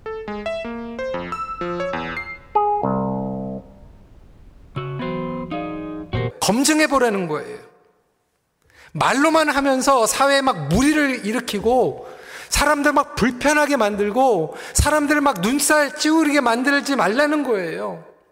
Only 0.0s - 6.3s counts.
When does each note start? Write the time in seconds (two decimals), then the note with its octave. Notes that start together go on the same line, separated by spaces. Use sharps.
0.06 A4
0.28 G#3
0.46 E5
0.64 A#3
0.99 C5
1.14 F2
1.32 E6
1.61 F3
1.80 C#5
1.93 E2
2.17 C7
2.55 G#4
2.83 C2
4.76 C#3 F#4 E6
4.99 E3 F#3 B3 F#4 C5
5.51 D#4 G#4 D5 F5
6.13 F1 A#2 D#3 B3 F#4 G4 A#4 C5